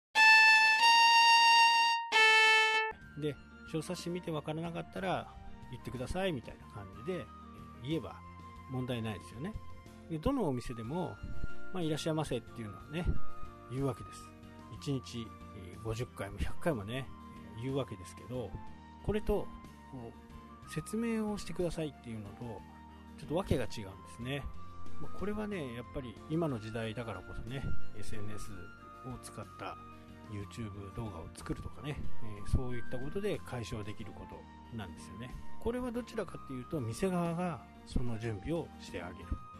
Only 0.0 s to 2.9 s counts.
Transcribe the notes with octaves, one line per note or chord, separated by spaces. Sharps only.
A5
A#5
A4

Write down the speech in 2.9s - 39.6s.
で、小冊子見てわからなかったら言ってくださいみたいな感じで言えば問題ないですよね。でどのお店でも、まあ、いらっしゃいませっていうのはね、言うわけです。1日 50回も100回もね、言うわけですけど、これと、こう、説明をしてくださいっていうのと、ちょっと訳が違うんですね。まこれはね、やっぱり今の時代だからこそね、SNS を使った YouTube 動画を作るとかね、えーそういったことで解消できることなんですよね。これはどちらかっていうと、店側がその準備をしてあげる。